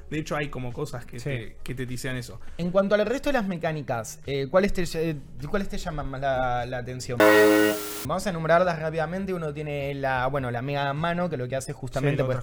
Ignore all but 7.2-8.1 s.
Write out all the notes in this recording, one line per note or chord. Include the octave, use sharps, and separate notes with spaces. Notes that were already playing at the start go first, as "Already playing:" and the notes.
Already playing: G#2